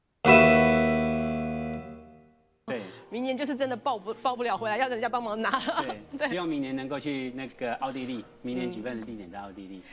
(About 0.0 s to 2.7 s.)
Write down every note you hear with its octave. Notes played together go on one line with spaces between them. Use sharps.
D#2 F#4 B4 E5